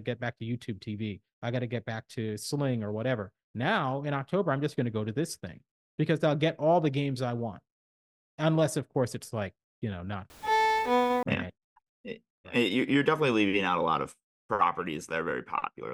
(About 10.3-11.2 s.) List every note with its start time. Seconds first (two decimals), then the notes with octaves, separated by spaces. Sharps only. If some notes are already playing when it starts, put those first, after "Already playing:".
10.44 A4
10.87 B3